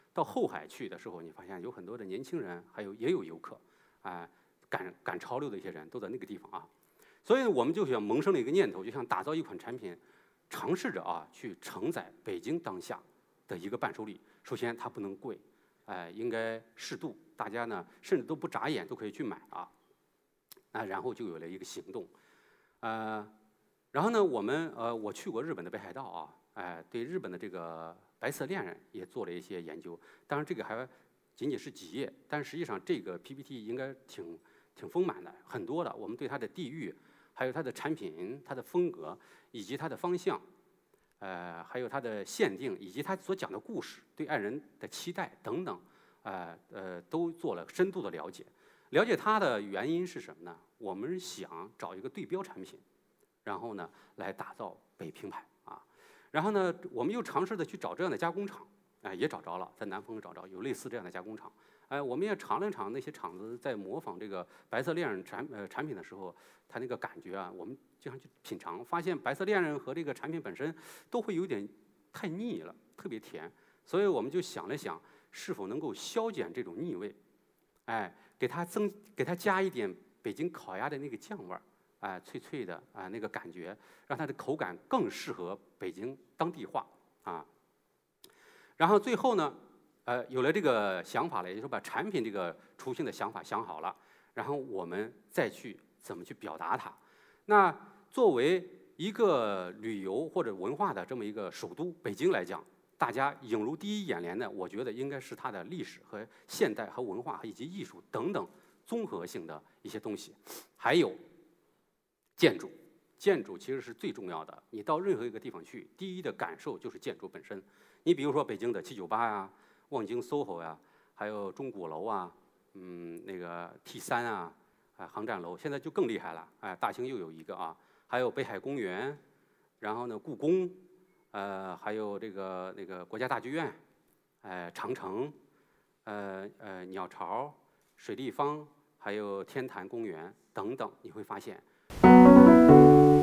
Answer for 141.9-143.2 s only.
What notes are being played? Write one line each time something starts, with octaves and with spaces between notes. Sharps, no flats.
F#3 B3
C#4
B3
E4
D3 F#4